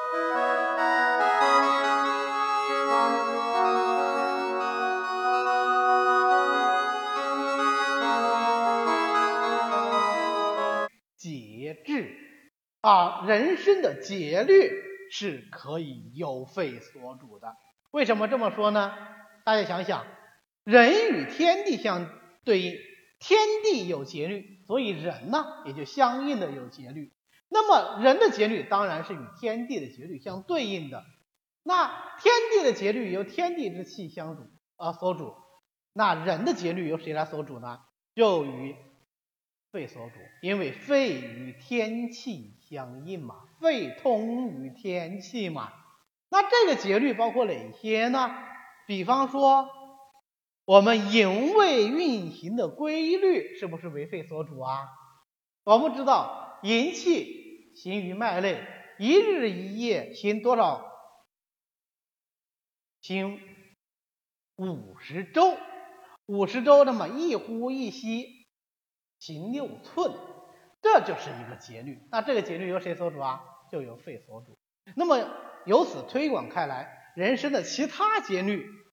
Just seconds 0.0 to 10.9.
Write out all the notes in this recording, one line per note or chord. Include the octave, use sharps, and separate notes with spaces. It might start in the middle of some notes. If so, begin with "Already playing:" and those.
Already playing: B4 D#5
E4
F#5
B3 C#5 E5
E4
E4 F#5 A#5
B3
G#4 E5 G#5
C#4 B5 D#6
C#4 C#6 E6
G#4 D#6 F#6
G#4 C#6 E6
G#4
G#4
C#4
A#3
A#3
A#3
F#4
D#6
A#3 C#6 E6
C#4
F#4
A#3
F#4 D#6 F#6
F#4
F#4 D#6 F#6
B3
E6
F#4 D#6 F#6
B3
F#4
B3
C#4 D#6 F#6
G#4
G#4
G#4
D#6
C#4 C#6 E6
C#4
E6
G#4 D#6 F#6
C#4
A#3 C#6 E6
A#3
A#3
G#4
E4 C#6 E6
G#4
D#6 F#6
A#3
C#6 E6
A#3
G#3 D#6
E6
G#3 B5 D#6
E4
G#3
G#3 C#5 E5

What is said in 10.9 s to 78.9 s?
节制啊，人生的节律是可以由肺所主的。为什么这么说呢？大家想想，人与天地相对应，天地有节律，所以人呢也就相应的有节律。那么人的节律当然是与天地的节律相对应的。那天地的节律由天地之气相主啊所主。那人的节律由谁来所主呢？就与肺所主，因为肺与天气相应嘛，肺通于天气嘛。那这个节律包括哪些呢？比方说，我们营卫运行的规律是不是为肺所主啊？我们知道，营气行于脉内，一日一夜行多少？行五十周。五十周，那么一呼一吸行六寸，这就是一个节律。那这个节律由谁所主啊？就由肺所主。那么由此推广开来，人生的其他节律